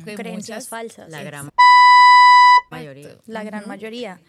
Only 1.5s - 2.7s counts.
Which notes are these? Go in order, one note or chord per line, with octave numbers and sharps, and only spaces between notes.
B5